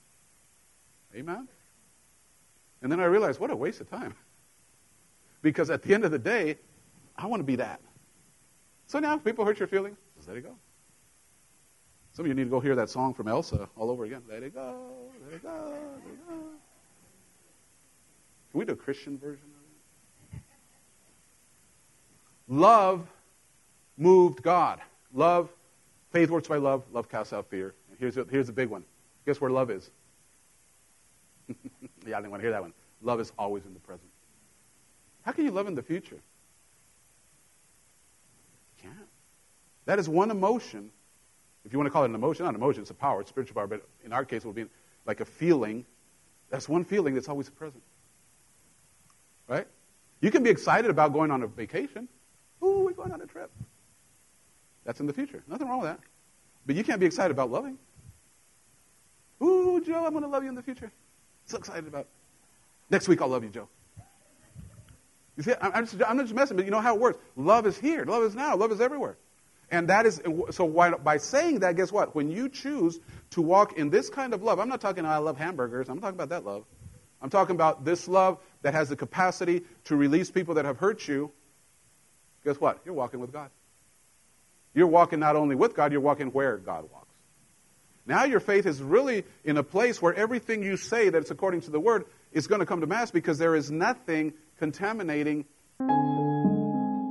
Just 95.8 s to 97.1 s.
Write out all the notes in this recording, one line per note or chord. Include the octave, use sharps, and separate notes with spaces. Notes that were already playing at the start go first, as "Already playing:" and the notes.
Already playing: C4
D3 G#5
D3
G#3
C4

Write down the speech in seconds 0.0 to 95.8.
Amen? And then I realized, what a waste of time. Because at the end of the day, I want to be that. So now, if people hurt your feelings, just let it go. Some of you need to go hear that song from Elsa all over again. Let it go, let it go, let it go. Can we do a Christian version of it? Love moved God. Love, faith works by love. Love casts out fear. And here's, here's the big one. Guess where love is? yeah, I didn't want to hear that one. Love is always in the present. How can you love in the future? You can't. That is one emotion. If you want to call it an emotion, not an emotion, it's a power, it's spiritual power, but in our case it would be like a feeling. That's one feeling that's always present. Right? You can be excited about going on a vacation. Ooh, we're going on a trip. That's in the future. Nothing wrong with that. But you can't be excited about loving. Ooh, Joe, I'm going to love you in the future. So excited about it. Next week, I'll love you, Joe. You see, I'm just, I'm just messing, but you know how it works. Love is here. Love is now. Love is everywhere. And that is, so why, by saying that, guess what? When you choose to walk in this kind of love, I'm not talking, oh, I love hamburgers. I'm talking about that love. I'm talking about this love that has the capacity to release people that have hurt you. Guess what? You're walking with God. You're walking not only with God, you're walking where God walks. Now your faith is really in a place where everything you say that's according to the Word is going to come to mass because there is nothing contaminating